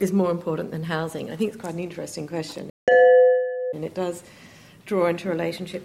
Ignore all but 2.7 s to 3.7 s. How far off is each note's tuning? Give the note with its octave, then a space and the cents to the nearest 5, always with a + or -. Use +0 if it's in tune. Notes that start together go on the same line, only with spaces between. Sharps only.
B4 +40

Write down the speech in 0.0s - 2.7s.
is more important than housing. I think it's quite an interesting question,